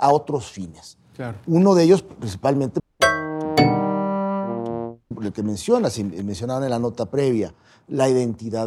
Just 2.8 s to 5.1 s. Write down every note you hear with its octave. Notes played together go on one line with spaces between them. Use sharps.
D#3 C5 C#5 E5 C#6 G6 B6
B2 D3 G3 F#5
A#2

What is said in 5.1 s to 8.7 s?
por el que mencionas, y mencionaban en la nota previa, la identidad